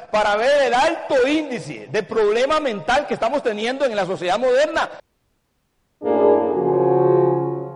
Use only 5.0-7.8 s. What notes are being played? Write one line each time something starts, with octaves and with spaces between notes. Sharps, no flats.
F#2 A2 A#3 D4 G#4
C#3 F3 F#3 C#4 F#4 G#4